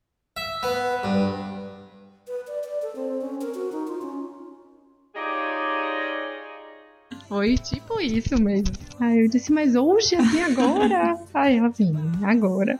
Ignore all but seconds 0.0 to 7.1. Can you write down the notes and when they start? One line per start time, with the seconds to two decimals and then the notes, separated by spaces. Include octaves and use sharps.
0.37 E5
0.63 B3
1.03 G2
2.27 B4
2.47 D5
2.64 D5
2.82 A4
2.96 C4
3.21 C#4
3.41 A#4
3.55 F#4
3.72 D#4
3.87 F4
4.02 C#4
5.15 D#4 F4 G4 G#4 C#5 D5